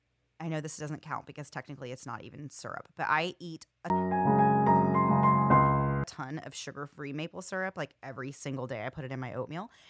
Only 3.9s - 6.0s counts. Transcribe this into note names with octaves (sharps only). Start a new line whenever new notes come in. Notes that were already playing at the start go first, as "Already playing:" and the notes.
Already playing: F#2 A#5
G#5
C#3 G#3
G#5
F#2 A#5
C6
C#3 G#3
C6
C#2 C6